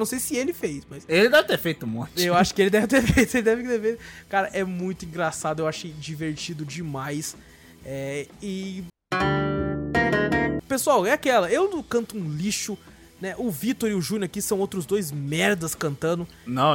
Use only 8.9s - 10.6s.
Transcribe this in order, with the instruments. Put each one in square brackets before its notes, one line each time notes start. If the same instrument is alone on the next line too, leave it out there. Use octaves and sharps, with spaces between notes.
[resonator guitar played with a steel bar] F#3
[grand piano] D2 D3 F3 [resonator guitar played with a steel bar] G3
[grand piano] D2 D3 F3
[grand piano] D2 D3 F#3 B3 E4 [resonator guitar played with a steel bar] A#3
[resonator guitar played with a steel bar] G#3
[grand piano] D2 D3 F#3 B3 E4 [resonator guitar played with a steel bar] A#3